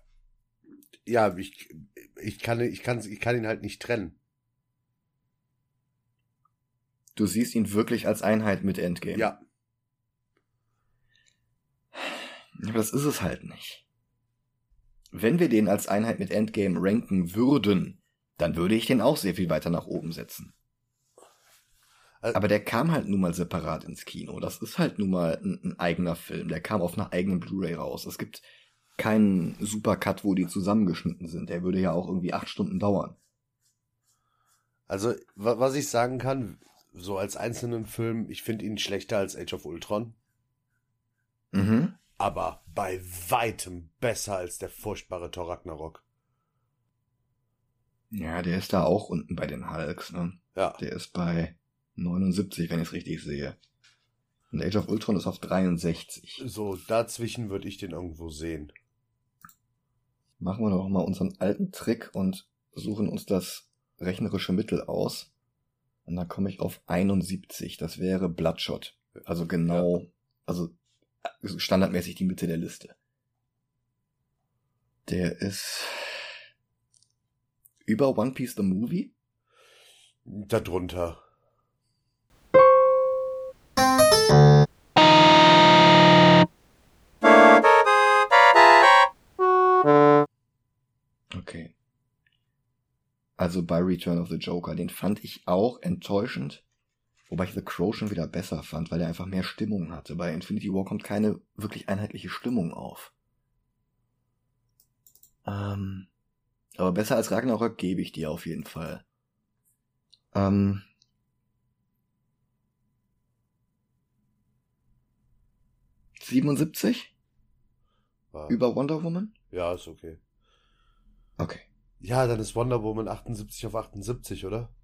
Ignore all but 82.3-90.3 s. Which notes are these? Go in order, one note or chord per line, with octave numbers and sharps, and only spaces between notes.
C5 C#6
C4
D#5
A4
D2
F3 D#4
A3 A#3 D4 E4 C#5 F5
A4 A#4 C#5 D#5
G#4 C5 D#6
B4 C#5 D5 F5 A#5 B5
F4 G#4 B4 E5 A5 A#5
C5 C#5 G5 A#5 B5 C#6
F#4
D3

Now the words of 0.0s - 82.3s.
Ja, ich, ich kann, ich kann, ich kann ihn halt nicht trennen. Du siehst ihn wirklich als Einheit mit Endgame. Ja. Aber das ist es halt nicht. Wenn wir den als Einheit mit Endgame ranken würden, dann würde ich den auch sehr viel weiter nach oben setzen. Aber der kam halt nun mal separat ins Kino. Das ist halt nun mal ein, ein eigener Film. Der kam auf einer eigenen Blu-ray raus. Es gibt keinen Supercut, wo die zusammengeschnitten sind. Der würde ja auch irgendwie acht Stunden dauern. Also, was ich sagen kann, so als einzelnen Film, ich finde ihn schlechter als Age of Ultron. Mhm. Aber bei weitem besser als der furchtbare Thor Ragnarok. Ja, der ist da auch unten bei den Hulks, ne? Ja. Der ist bei 79, wenn ich es richtig sehe. Und Age of Ultron ist auf 63. So, dazwischen würde ich den irgendwo sehen. Machen wir doch mal unseren alten Trick und suchen uns das rechnerische Mittel aus. Und dann komme ich auf 71. Das wäre Bloodshot. Also genau, ja. also standardmäßig die Mitte der Liste. Der ist über One Piece the Movie? Darunter.